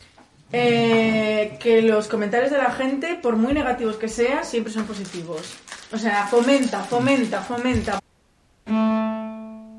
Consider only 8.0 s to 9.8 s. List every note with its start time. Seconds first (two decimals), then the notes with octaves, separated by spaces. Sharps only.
8.68 A3